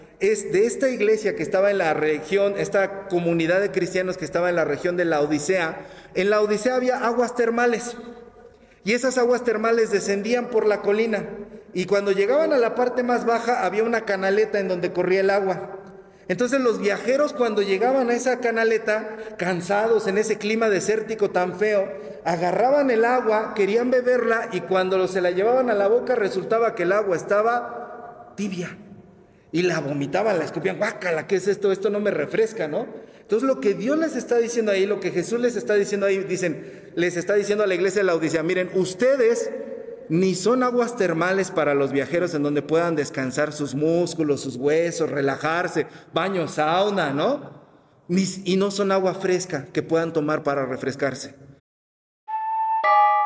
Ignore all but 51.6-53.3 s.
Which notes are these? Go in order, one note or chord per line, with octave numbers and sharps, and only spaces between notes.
A5
D#5 G#5 D6 B6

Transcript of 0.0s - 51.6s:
es de esta iglesia que estaba en la región, esta comunidad de cristianos que estaba en la región de la Odisea. En la Odisea había aguas termales y esas aguas termales descendían por la colina. Y cuando llegaban a la parte más baja había una canaleta en donde corría el agua. Entonces los viajeros cuando llegaban a esa canaleta, cansados en ese clima desértico tan feo, agarraban el agua, querían beberla y cuando se la llevaban a la boca resultaba que el agua estaba tibia. Y la vomitaban, la escupían, guácala, ¿qué es esto? Esto no me refresca, ¿no? Entonces lo que Dios les está diciendo ahí, lo que Jesús les está diciendo ahí, dicen, les está diciendo a la iglesia de la Odisea, miren, ustedes ni son aguas termales para los viajeros en donde puedan descansar sus músculos, sus huesos, relajarse, baño, sauna, ¿no? y no son agua fresca que puedan tomar para refrescarse.